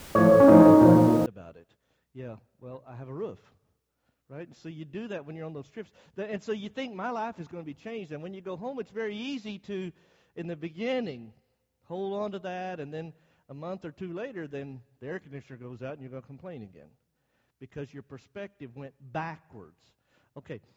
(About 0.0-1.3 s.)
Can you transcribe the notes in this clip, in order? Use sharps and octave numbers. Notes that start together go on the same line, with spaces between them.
A2 F3 C#5
C#4
A2 F3 D#4
A#2 F3